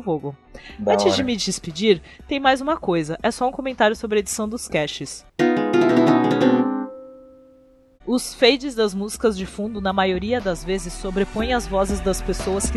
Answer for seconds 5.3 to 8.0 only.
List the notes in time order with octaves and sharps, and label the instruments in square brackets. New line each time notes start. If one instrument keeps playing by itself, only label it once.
[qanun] B3 D#4 F4
G#3
B2 F4
E4
B2 D#4
D4 E4
B3 C#4 D#4
G#3
C#4
B2 C4 D4